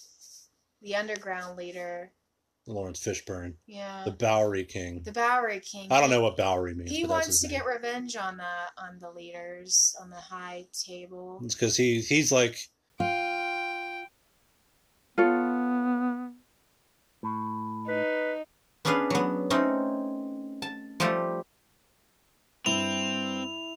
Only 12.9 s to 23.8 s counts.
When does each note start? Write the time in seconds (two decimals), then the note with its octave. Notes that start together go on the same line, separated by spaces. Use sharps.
13.00 F4 G5
15.18 B3 F4 A4 C#5
17.23 A2
17.88 D#4 B4
18.85 B3 C#4 D4 G#4 B4 F5
19.10 F#3 B3
19.50 A3 C4 C#4 D#4
20.62 A5
21.00 F3 G3 A3 G4 A4
22.66 G2 C4 E4 F7